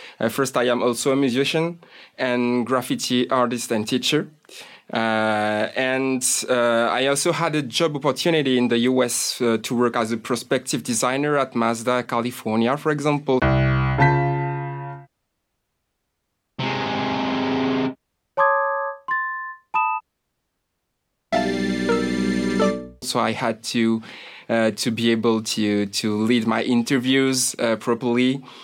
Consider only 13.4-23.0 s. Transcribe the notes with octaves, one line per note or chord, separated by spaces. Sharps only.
C2
C#3 F4 A5 G6 B6
C3 G#3
C#5 A5 C6 D6 D#6 G#6
C6 A6
A5 B5 D#6 E7
B1 G3 E5 F5 A5 A6 C7
A#4 E6
A4 D5 D6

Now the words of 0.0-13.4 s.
Uh, first, I am also a musician and graffiti artist and teacher. Uh, and uh, I also had a job opportunity in the US uh, to work as a prospective designer at Mazda, California, for example.